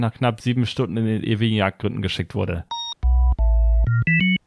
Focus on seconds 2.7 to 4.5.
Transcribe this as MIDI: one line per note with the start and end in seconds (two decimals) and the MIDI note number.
2.71 2.92 82
3.03 3.32 35
3.39 3.84 33
3.87 4.02 46
4.07 4.19 52
4.21 4.36 54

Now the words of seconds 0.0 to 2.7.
nach knapp sieben Stunden in den ewigen Jagdgründen geschickt wurde.